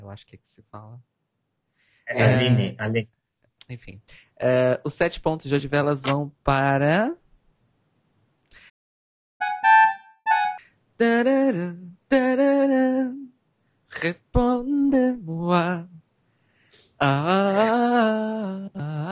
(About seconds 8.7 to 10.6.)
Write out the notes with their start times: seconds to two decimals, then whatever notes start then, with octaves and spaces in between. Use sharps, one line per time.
9.41 F#5 G#5
9.64 G5 A5
10.27 A5
10.31 F#5 G#5